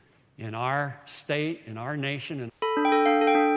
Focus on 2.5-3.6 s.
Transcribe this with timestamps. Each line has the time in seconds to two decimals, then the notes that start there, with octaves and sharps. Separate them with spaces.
2.62 A4 B5
2.77 D4
2.85 G5
2.92 A4
3.06 D4 F5
3.21 A4
3.27 G5
3.35 D4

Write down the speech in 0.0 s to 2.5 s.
in our state, in our nation, in